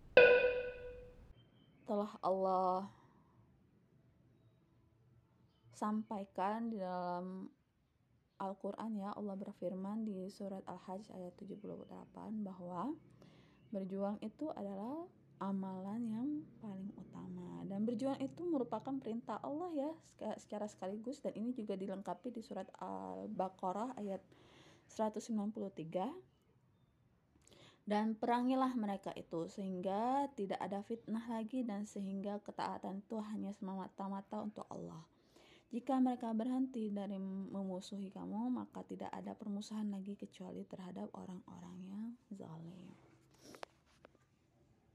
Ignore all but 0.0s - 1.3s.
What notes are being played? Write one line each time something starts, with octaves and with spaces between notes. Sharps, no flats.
B4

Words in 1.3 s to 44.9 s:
telah Allah sampaikan di dalam Al-Quran ya Allah berfirman di surat Al-Hajj ayat 78 bahwa berjuang itu adalah amalan yang paling utama dan berjuang itu merupakan perintah Allah ya secara sekaligus dan ini juga dilengkapi di surat Al-Baqarah ayat 193 dan perangilah mereka itu sehingga tidak ada fitnah lagi dan sehingga ketaatan itu hanya semata-mata untuk Allah. Jika mereka berhenti dari memusuhi kamu, maka tidak ada permusuhan lagi kecuali terhadap orang-orang yang zalim.